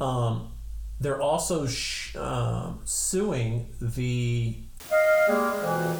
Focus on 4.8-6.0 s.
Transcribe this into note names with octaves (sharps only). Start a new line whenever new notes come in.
D#5 F5
G3 G#3 A#3 G#4
F2 B2 E3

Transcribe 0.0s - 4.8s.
Um, they're also sh- um, suing the